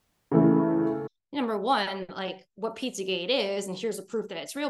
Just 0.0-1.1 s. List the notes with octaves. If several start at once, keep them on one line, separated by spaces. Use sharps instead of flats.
C#3 E3 A3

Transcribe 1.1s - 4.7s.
number one like what pizzagate is and here's a proof that it's real.